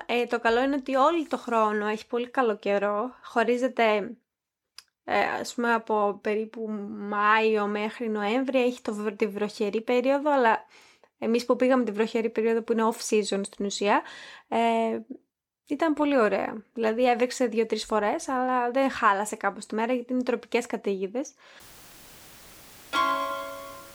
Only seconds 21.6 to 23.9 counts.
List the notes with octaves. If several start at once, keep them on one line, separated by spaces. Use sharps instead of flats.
C#4 E4 C6 C#6